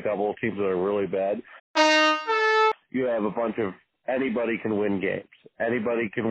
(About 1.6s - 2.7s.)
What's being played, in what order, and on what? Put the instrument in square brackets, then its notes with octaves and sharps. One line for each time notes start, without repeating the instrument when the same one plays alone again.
[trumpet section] D#4
A4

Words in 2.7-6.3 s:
you have a bunch of anybody can win games. Anybody can